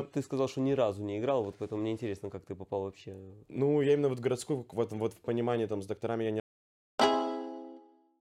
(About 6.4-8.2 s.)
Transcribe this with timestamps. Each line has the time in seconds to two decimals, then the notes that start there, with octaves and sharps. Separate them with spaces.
6.99 C4 E4 G#4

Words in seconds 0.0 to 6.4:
ты сказал, что ни разу не играл, вот поэтому мне интересно, как ты попал вообще. Ну, я именно вот в городскую, вот, вот в понимании там с докторами я ни